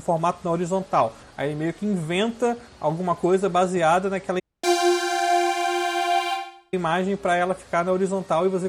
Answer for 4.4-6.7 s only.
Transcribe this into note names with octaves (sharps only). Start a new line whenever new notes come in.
F4 G5